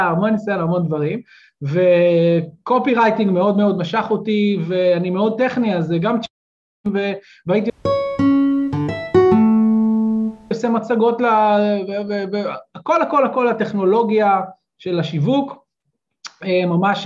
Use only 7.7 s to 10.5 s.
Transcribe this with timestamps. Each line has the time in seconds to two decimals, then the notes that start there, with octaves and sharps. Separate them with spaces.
7.85 C#5
8.19 C#4
8.73 D3
8.89 E5
9.14 F#4
9.31 A3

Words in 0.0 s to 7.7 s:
המון ניסיון, המון דברים, וקופי רייטינג מאוד מאוד משך אותי, ואני מאוד טכני, אז גם והייתי